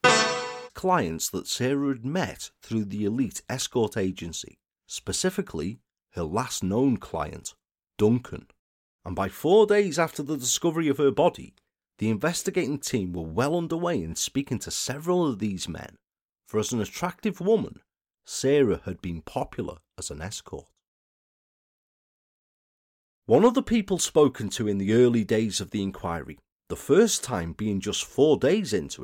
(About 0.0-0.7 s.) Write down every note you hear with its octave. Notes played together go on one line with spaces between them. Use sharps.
B3
A3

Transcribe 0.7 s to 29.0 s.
clients that Sarah had met through the elite escort agency, specifically her last known client, Duncan and by four days after the discovery of her body, the investigating team were well underway in speaking to several of these men, for as an attractive woman, Sarah had been popular as an escort. One of the people spoken to in the early days of the inquiry, the first time being just four days into